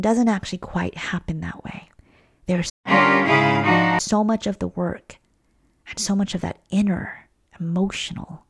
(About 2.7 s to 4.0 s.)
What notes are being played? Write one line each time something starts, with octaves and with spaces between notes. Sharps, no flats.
D3 G3 C#4 F4 G4 A#4
G#2 C#3 E4 G#4 F5
F3 D4 D#4 F#4